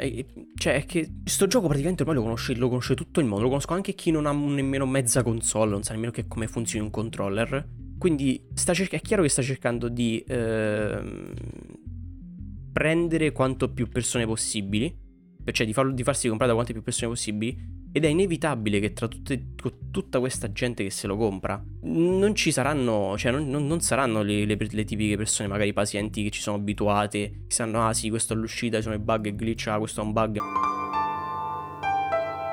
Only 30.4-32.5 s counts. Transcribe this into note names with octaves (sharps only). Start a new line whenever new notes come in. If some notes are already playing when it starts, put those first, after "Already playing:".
Already playing: G2 D3 C6 D6
C6
D6
A5
G5
E5